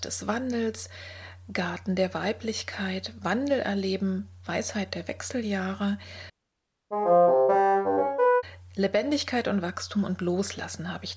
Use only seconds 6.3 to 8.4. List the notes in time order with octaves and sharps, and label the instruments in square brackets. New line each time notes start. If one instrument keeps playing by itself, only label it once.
[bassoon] G#3
F3
C3
G3
G2
C#4
B4